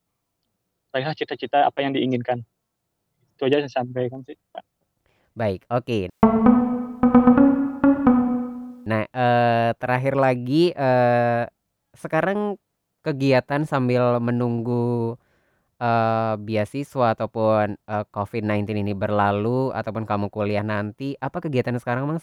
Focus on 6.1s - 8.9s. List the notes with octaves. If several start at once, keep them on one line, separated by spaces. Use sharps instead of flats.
A3
B3
B3
B3
B3
C#4
C#4
B3